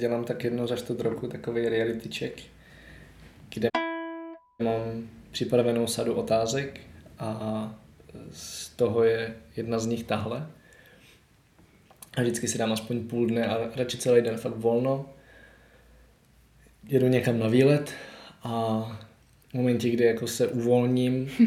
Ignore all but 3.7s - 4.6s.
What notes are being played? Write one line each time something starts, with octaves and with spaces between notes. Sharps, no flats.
E4